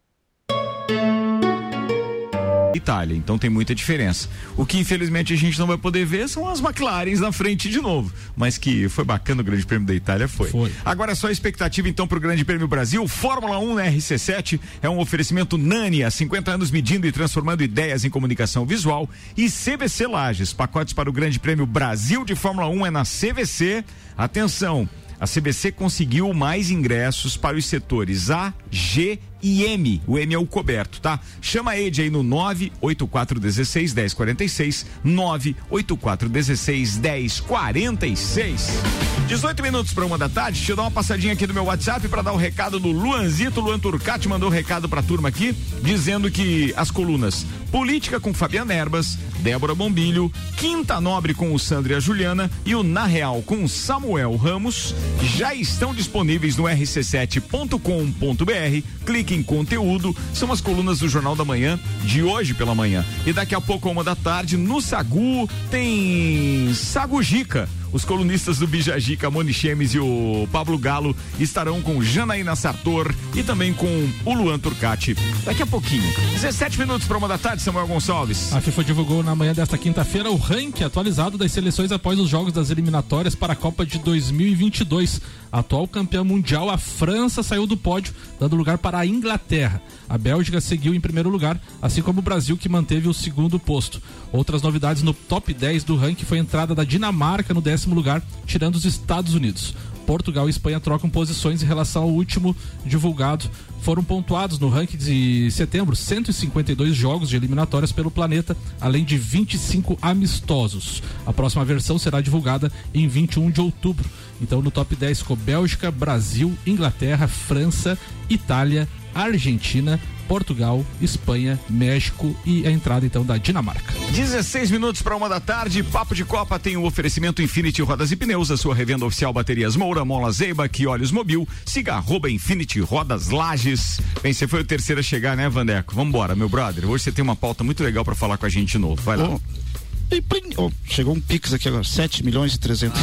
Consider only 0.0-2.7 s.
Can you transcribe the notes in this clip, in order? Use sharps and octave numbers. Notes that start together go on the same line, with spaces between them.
C#5
A3
F#4
C#4
A#4
G2